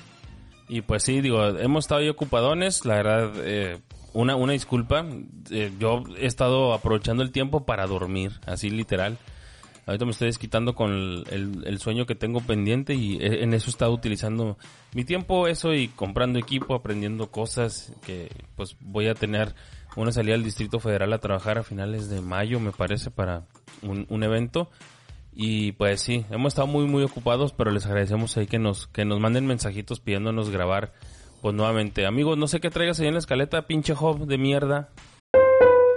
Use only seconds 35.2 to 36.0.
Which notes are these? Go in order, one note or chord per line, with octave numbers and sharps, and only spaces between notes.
C5
B4